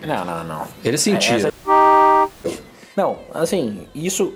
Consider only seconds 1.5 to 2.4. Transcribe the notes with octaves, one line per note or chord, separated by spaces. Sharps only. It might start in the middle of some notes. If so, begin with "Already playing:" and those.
D#4 G4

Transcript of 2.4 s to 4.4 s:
É, não, assim, isso